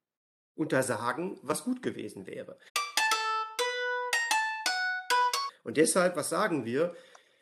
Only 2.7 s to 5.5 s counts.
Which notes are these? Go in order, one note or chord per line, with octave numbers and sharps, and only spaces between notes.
D6
A5
A4
B4
A#5
A5
F#5
B4
C#6